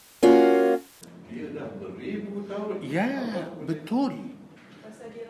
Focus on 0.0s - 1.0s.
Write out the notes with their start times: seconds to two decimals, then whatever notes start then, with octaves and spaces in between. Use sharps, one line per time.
0.23 A#3 C#4 F4 F#4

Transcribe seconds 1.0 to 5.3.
Dia dah beribu tahun. Ya betul